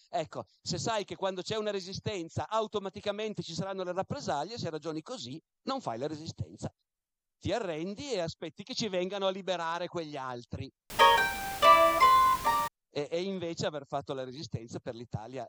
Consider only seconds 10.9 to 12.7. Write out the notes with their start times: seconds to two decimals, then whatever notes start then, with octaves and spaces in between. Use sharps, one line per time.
10.99 A#4 C#5 D#5 A#5
11.17 G5
11.62 E4 D5
12.00 B4 C6
12.45 D5 A#5